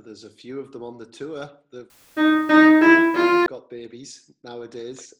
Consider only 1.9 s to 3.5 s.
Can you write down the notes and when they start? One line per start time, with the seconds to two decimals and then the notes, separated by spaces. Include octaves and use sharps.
2.17 D#4
2.49 D#4
2.82 E4
3.15 F4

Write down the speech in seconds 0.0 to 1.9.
There's a few of them on the tour. They've